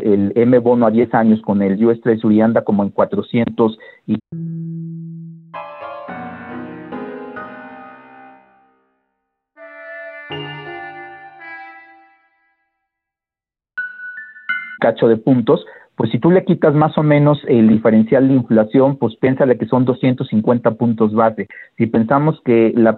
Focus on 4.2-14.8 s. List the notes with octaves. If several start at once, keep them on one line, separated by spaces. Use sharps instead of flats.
E3
D5 E5 G#5 A5 B5 C6
C#5 D5 F5 C6
A#1 F#2 B2 F#5
B2 D#3 F3
G#3 B3 C4 G#4 A#4
C2 D#5 D#6 F#6
D4 E5
D3 G#4 A#5 F7
F4 G5
E4
F#6
A6
F6 F#6 C7 F#7